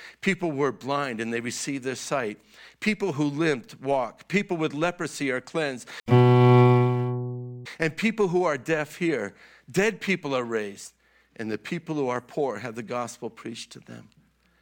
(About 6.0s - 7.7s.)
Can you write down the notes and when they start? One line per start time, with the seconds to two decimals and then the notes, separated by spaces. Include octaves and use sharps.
6.08 B2